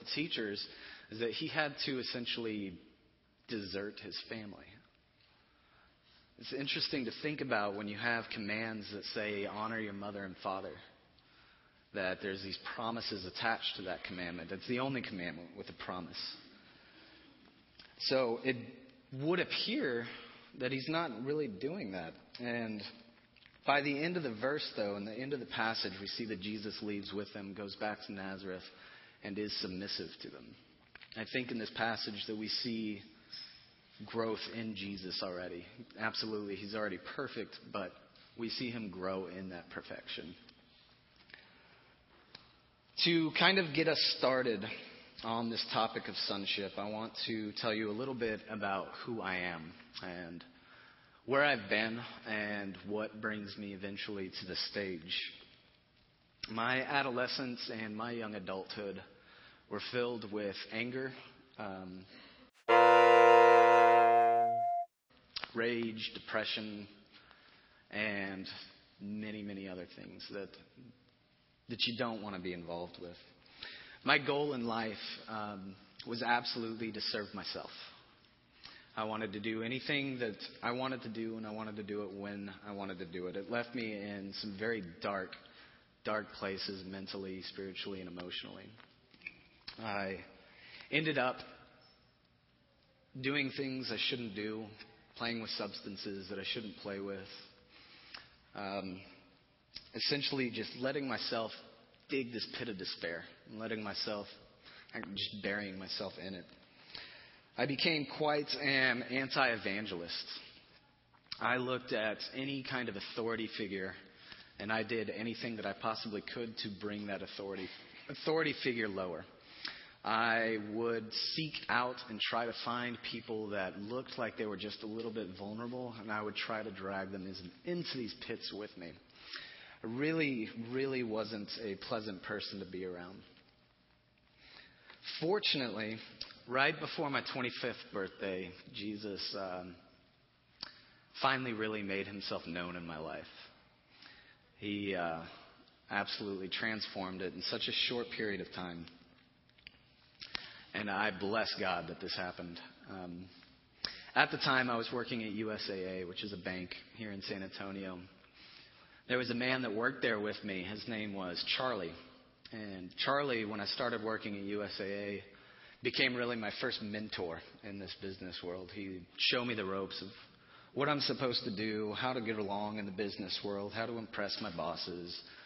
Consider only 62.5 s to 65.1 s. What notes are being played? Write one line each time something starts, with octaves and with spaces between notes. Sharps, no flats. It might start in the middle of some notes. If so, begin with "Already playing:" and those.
A#2 A#4 B4 F5